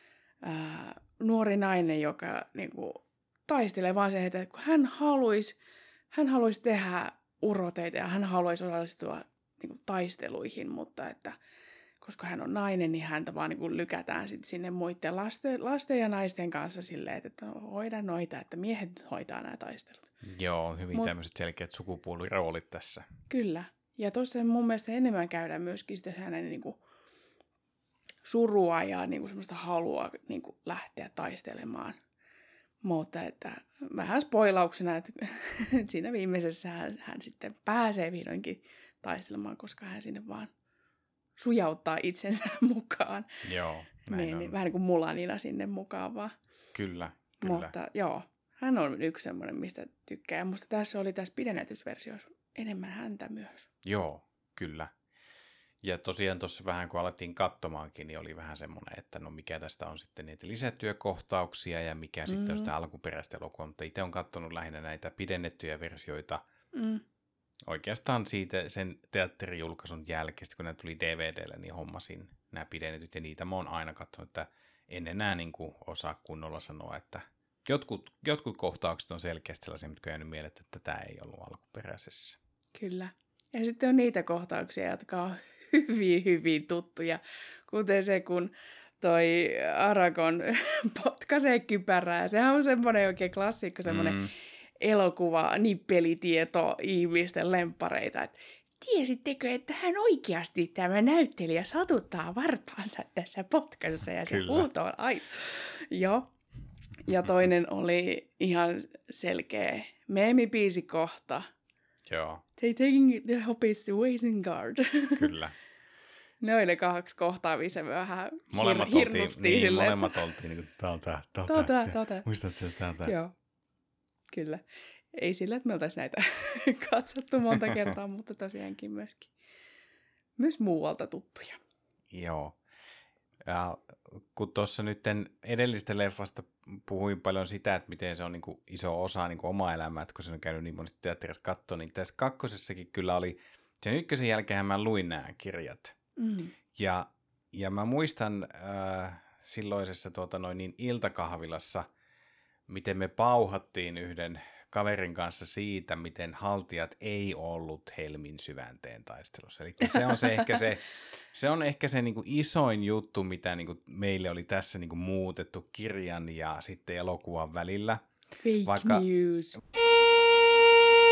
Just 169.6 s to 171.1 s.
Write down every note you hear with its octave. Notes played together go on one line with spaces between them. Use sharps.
A#4